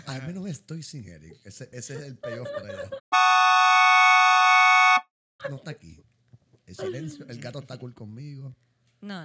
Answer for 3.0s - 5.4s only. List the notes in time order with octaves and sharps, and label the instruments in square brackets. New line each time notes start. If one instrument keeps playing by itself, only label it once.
[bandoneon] F#5 A5 C#6 D#6